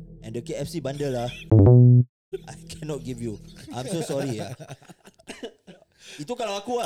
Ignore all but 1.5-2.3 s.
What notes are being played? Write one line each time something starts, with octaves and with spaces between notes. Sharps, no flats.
A2
G2
B2